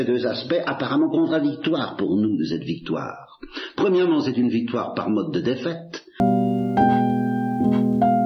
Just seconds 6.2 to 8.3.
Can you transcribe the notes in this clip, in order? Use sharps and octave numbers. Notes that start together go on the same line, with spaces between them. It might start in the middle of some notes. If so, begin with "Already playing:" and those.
Already playing: B2 G3 F5
B2 G#3 G5
B2 G#3
F5